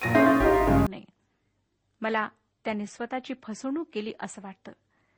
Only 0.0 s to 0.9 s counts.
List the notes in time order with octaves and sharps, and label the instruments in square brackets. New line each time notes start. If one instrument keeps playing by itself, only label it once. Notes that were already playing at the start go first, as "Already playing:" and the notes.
[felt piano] A#2 A#6 D#7
[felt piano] C#4 G#4 C7 [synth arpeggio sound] E5 C6 G6
[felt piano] C#4 [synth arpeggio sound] A6
[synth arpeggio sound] G#1 [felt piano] D#4 F4 G4
[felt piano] G2 C#3 G#3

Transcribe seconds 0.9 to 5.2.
नये. मला त्याने स्वतःची फसवणूक केली असं वाटतं.